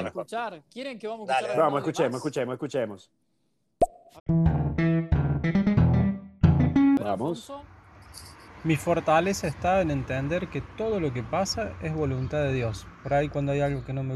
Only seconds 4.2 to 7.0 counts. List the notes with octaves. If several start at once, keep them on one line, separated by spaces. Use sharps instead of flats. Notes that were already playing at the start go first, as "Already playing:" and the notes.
E3
D#2 C#3
E3
D#2 C#3
E3
G3
G#3
E2 B2 E3
G3
E2 C#3 E3
B3
C#4